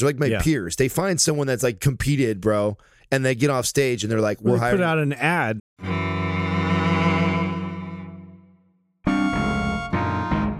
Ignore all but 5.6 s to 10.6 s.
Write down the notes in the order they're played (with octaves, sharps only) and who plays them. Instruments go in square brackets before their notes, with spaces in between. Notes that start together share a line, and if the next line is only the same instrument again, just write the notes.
[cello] F#2 E3
[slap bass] G3 C4 D4 [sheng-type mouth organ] F5 C#6
[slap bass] F1 C#2
[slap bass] F#2 A#2 D3 [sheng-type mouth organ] D#4 F4
[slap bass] G#1 C#2 D#3